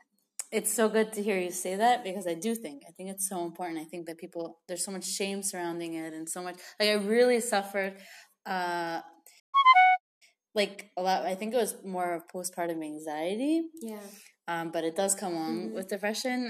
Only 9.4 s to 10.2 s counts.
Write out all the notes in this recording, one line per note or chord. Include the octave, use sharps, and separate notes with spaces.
C#6
C6
F#5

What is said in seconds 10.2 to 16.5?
like, a lot, I think it was more of postpartum anxiety, yeah um, but it does come along Mm-hmm. with depression.